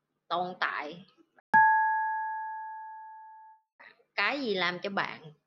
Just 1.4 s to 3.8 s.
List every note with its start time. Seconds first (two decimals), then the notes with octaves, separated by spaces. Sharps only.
1.54 A5 G#6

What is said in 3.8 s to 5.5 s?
cái gì làm cho bạn